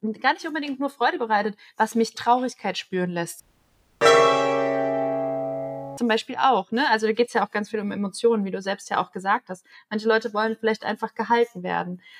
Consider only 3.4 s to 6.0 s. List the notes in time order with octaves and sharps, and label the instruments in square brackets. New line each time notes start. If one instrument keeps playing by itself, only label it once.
[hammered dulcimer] C#3 [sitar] G4 E5 [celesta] A#4 D5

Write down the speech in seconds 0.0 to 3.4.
gar nicht unbedingt nur Freude bereitet, was mich Traurigkeit spüren lässt.